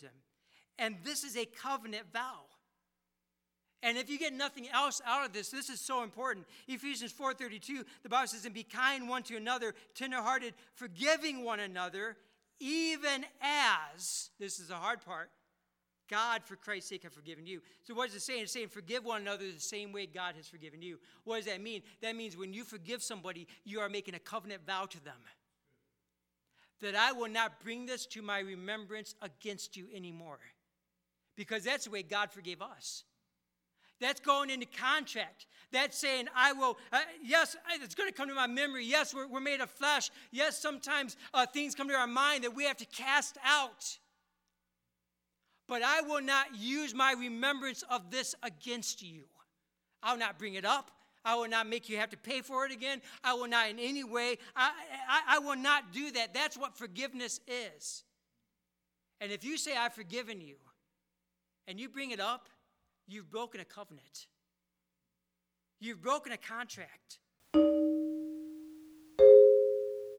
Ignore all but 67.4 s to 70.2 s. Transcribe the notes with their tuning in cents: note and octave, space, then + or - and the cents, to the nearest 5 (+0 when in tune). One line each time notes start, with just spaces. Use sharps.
D#4 +0 D5 +0
G#4 +0 C5 +20